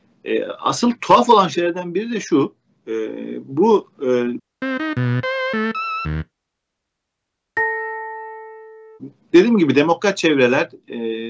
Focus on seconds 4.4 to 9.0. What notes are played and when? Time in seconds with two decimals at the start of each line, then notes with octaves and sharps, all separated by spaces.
4.62 C4
4.79 D#4
4.97 B2
5.23 C5
5.53 A3
5.75 E6
6.05 D#2
7.57 A4 A#6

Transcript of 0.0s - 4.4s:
e, asıl tuhaf olan şeylerden biri de şu. E, bu e,